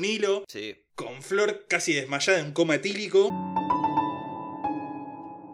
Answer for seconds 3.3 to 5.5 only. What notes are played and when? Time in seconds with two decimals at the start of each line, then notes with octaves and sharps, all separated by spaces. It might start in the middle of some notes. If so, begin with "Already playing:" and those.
Already playing: F#2 D#3 F#3 C#4 A5
3.56 A5
3.70 B5
3.84 A5
3.97 A5
4.64 G#5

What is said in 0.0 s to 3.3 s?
hilo, Sí. Con Flor casi desmayada en coma Un etílico.